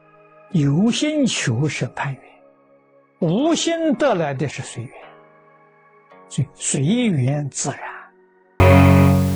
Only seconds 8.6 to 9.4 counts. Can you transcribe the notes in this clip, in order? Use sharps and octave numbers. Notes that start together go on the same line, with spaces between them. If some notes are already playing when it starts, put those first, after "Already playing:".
Already playing: F#2 C#3 F#3